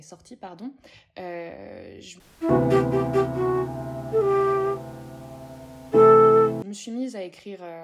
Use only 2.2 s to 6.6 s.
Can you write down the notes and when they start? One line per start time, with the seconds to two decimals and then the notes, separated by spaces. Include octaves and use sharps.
2.41 E4
2.49 D2 C3 E3 B3 F#4
2.70 G4
2.91 G4
3.13 G4
3.35 F#4
4.12 A4
4.21 G4
5.93 C3 E3 A3 E4 A4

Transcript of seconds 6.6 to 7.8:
me suis mise à écrire